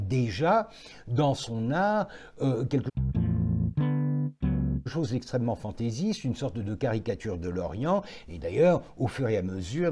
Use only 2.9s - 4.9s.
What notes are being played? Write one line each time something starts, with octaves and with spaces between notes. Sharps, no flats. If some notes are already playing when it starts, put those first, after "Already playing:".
C2
A1 E2 A2 F3
D3 B3
C#2 F#3 B3